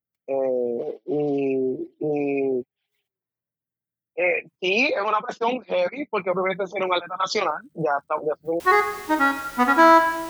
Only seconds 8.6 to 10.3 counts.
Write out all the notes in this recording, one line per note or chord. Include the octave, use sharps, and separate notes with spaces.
F#4
G#4
D#4
C#4
B3
C#4
E4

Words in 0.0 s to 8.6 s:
Eh, y eh, sí, es una presión heavy, porque obviamente ser un atleta nacional, ya, ya son